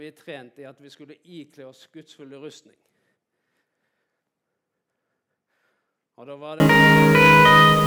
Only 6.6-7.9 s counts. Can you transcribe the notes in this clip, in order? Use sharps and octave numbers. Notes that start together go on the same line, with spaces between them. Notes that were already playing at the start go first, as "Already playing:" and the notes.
Already playing: D#3 G#3 C#4
A#4
B4
D#5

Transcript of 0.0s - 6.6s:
vi trent i at vi skulle ikle oss gudsfulle rustning. Og da var